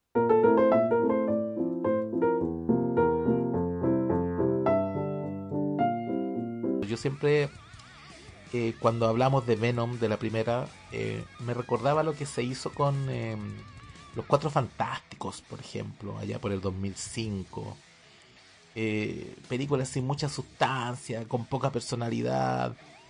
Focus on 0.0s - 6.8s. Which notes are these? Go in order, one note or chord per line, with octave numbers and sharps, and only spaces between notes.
A#2 A#4
A4
A3 C4 E4 A#4
C5
A#2 E5
A#4
A3 C4 E4
C5
A2 D5
F3 C4 E4
A2 C5
F3 C4 E4
A#4
E2
C3 F3 A#3
E2 A#4
C3 F3 A#3
F2
C3 G3 C4 E4
F2
C3 G3 C4 E4
G2 E5
D3 G3 D4
G2
D3 G3 D4
A#2 F5
G3 C4 E4
A#2
G3 C4 E4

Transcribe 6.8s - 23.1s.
Yo siempre, eh, cuando hablamos de Venom, de la primera, eh, me recordaba lo que se hizo con em, los Cuatro Fantásticos, por ejemplo, allá por el 2005. Eh, películas sin mucha sustancia, con poca personalidad,